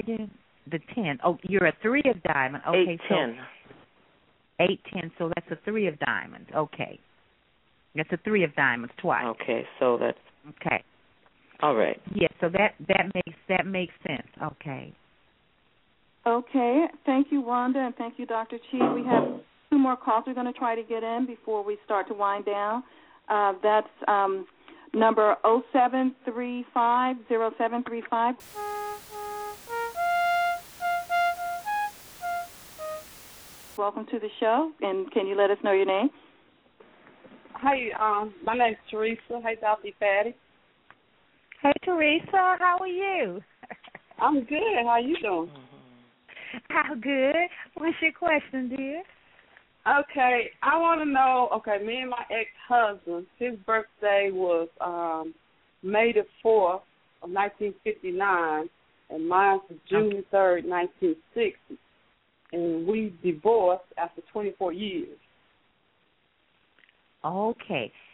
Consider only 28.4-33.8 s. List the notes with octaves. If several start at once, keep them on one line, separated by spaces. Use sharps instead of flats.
G#4
G#4
A#4
F5
F5
F5
F5
G#5
F5
D#5